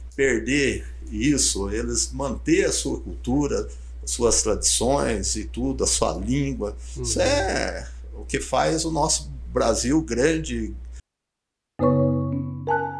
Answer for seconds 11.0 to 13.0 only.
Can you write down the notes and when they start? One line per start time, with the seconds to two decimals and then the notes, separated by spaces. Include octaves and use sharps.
11.79 F#2 C#3 B3 B4 C#5 C#6
12.32 C#4
12.67 A#4 G#5 A5 F#6